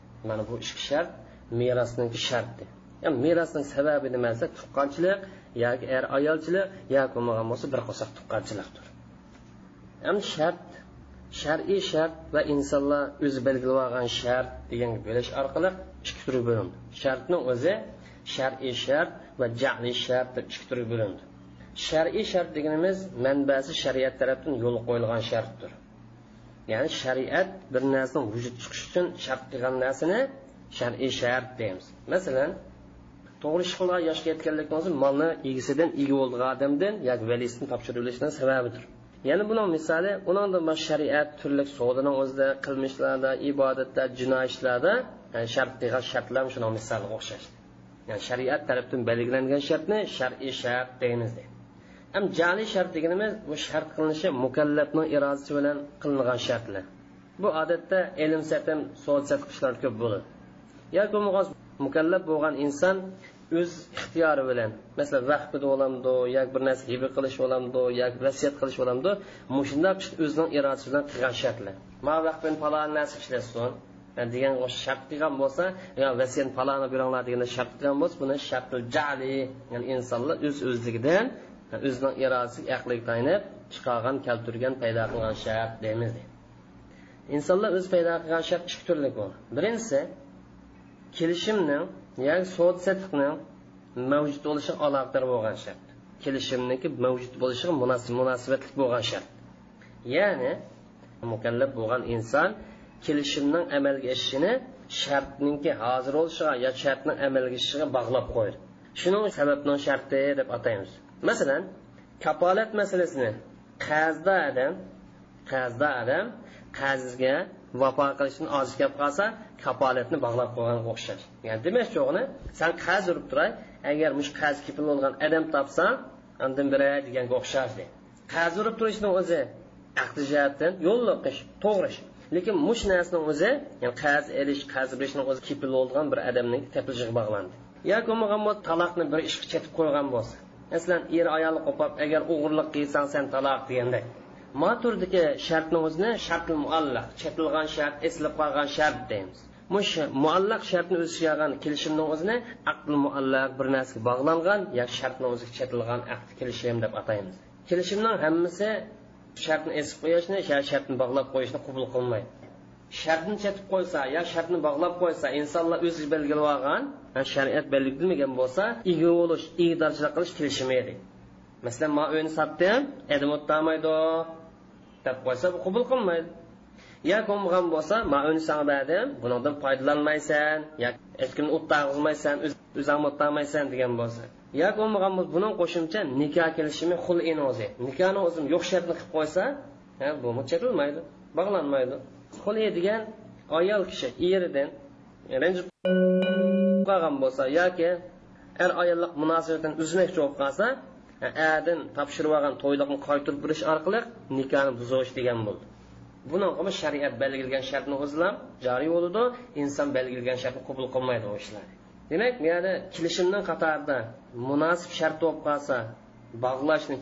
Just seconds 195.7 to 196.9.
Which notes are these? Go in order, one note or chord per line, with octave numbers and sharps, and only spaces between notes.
F#3 C#5
G3 C#5